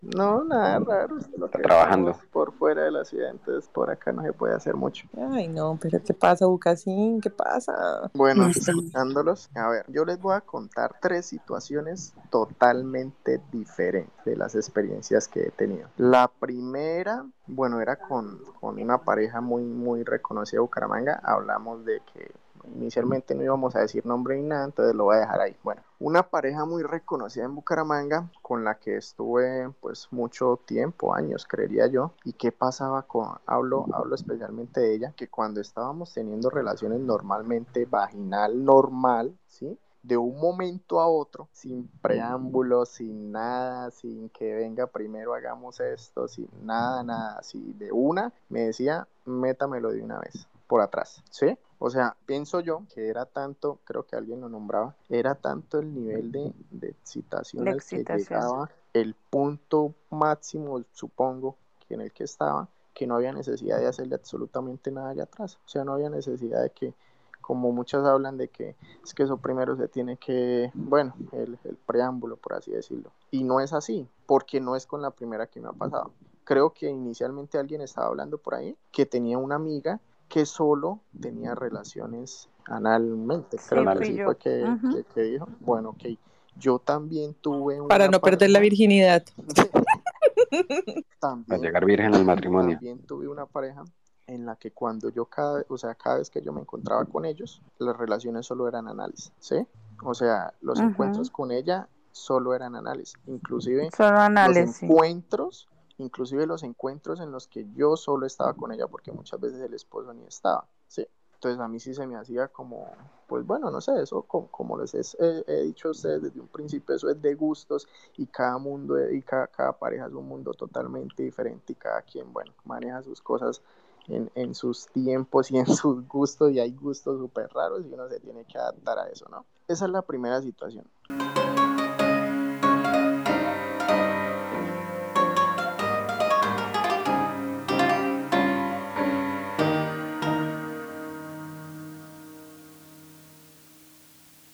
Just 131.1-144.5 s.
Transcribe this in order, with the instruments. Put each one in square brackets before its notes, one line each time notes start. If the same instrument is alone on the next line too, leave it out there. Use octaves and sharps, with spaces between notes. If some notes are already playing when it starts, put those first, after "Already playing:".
Already playing: [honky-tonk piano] C#3 G#3 C#4
[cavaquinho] C5
[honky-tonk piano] C#3 G#3 C#4 [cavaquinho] C5
[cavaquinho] C#5
D#5
[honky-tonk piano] C#3 G#3 C#4 [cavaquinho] D#5
[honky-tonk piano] C#3 G#3 C#4 [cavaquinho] C#5
[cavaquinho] F5
D#5
[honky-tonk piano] G2 G3 C4 D#4 [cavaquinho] F5
[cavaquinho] F5
[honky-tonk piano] G2 G3 C4 D#4 [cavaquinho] D#5
[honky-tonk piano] G2 F3 C4
[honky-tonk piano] G2 F3 C4 [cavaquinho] C#5
[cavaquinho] C#5
F5
[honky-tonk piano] G#2 G3 A#3 [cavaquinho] D#5
[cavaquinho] F5
D#5
C#5
[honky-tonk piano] G#2 G3 A#3 [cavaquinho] C5
[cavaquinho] A#4
G#4
F4
G4
[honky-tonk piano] C#3 G3 C4 D#4 [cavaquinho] G#4
[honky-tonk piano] C#3 G3 C4 D#4 [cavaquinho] G4
[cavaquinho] F4
G4
[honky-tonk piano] G2 G3 C#4 [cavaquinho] F4
[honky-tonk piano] G2 G3 C#4
[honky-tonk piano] D#3 A#3 D#4 [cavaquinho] G4
[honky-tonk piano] D#3 A#3 D#4 [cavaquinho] A#4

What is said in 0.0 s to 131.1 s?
No, nada raro. Está trabajando. Por fuera de la ciudad, entonces por acá no se puede hacer mucho. Ay, no, pero ¿qué pasa, Bucasín? ¿Qué pasa? Bueno, escuchándolos, a ver, yo les voy a contar tres situaciones totalmente diferentes de las experiencias que he tenido. La primera, bueno, era con, con una pareja muy, muy reconocida de Bucaramanga. Hablamos de que inicialmente no íbamos a decir nombre ni nada, entonces lo voy a dejar ahí. Bueno, una pareja muy reconocida en Bucaramanga con la que estuve pues mucho tiempo, años creería yo. ¿Y qué pasaba con, hablo, hablo especialmente de ella, que cuando estábamos teniendo relaciones normalmente vaginal normal, ¿sí? de un momento a otro, sin preámbulos, sin nada, sin que venga primero hagamos esto, sin nada, nada, así de una, me decía, métamelo de una vez. Por atrás, ¿sí? O sea, pienso yo que era tanto, creo que alguien lo nombraba, era tanto el nivel de, de excitación al que llegaba, el punto máximo, supongo, que en el que estaba, que no había necesidad de hacerle absolutamente nada allá atrás. O sea, no había necesidad de que, como muchas hablan de que es que eso primero se tiene que, bueno, el, el preámbulo, por así decirlo. Y no es así, porque no es con la primera que me ha pasado. Creo que inicialmente alguien estaba hablando por ahí que tenía una amiga que solo tenía relaciones analmente. Creo que fue que, dijo. Bueno, ok. Yo también tuve una Para no perder la virginidad. también, Para llegar virgen al matrimonio. También tuve una pareja en la que cuando yo cada, o sea, cada vez que yo me encontraba con ellos, las relaciones solo eran análisis, ¿sí? O sea, los encuentros con ella solo eran análisis, inclusive los encuentros inclusive los encuentros en los que yo solo estaba con ella, porque muchas veces el esposo ni estaba, ¿sí? Entonces a mí sí se me hacía como, pues bueno, no sé, eso como, les he, dicho a ustedes desde un principio, eso es de gustos y cada mundo y cada, pareja es un mundo totalmente diferente y cada quien, bueno, maneja sus cosas en, en sus tiempos y en sus gustos y hay gustos súper raros y uno se tiene que adaptar a eso, ¿no? Esa es la primera situación.